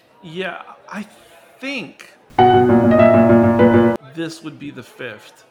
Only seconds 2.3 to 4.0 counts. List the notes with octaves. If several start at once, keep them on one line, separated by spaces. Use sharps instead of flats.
B2 F#5
B2
A#2
A#2
D#5
A#2 E5
A#2
A#2
A#2
A#2 B4
A#2